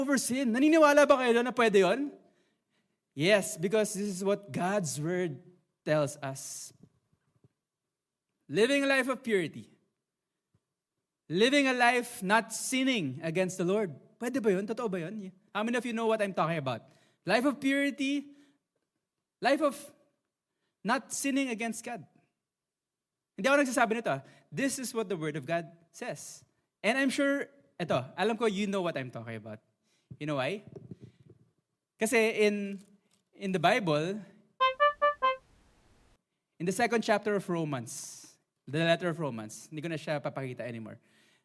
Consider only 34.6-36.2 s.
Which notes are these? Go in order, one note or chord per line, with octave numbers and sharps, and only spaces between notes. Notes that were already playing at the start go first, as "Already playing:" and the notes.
C5
D5
D5
C5